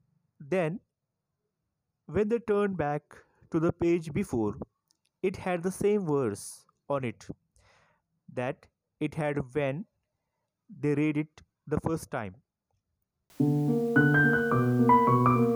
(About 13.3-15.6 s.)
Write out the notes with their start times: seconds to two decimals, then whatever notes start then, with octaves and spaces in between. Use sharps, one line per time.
13.40 D3
13.68 A#3
13.96 D3 F#6
14.14 G6
14.24 A#3
14.33 F#6
14.51 B2 D6
14.79 A#3
14.89 B5
15.07 B2 C#6
15.26 D6
15.36 A#3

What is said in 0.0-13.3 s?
then when they turned back to the page before, it had the same verse on it that it had when they read it the first time.